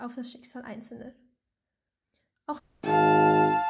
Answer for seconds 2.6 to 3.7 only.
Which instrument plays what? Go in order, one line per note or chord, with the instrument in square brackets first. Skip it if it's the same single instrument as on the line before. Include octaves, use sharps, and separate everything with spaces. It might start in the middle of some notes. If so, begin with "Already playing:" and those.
[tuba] G#1 [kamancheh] F5 A5